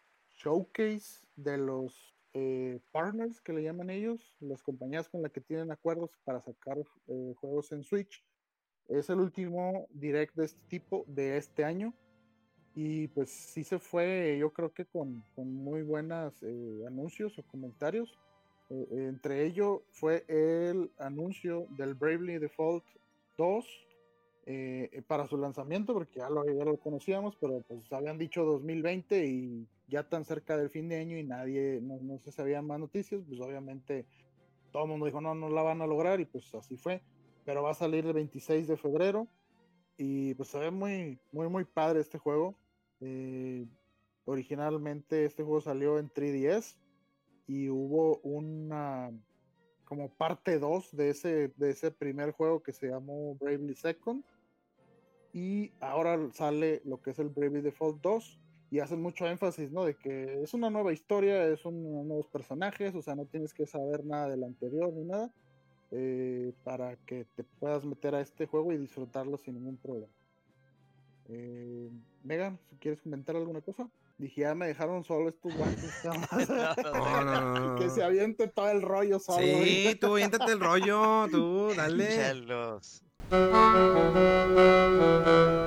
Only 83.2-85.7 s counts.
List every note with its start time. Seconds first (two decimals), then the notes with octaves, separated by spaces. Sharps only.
83.32 F#3
83.52 A3
83.73 F#3
83.94 E3
84.14 F#3
84.56 F#3
84.97 E3
85.25 E3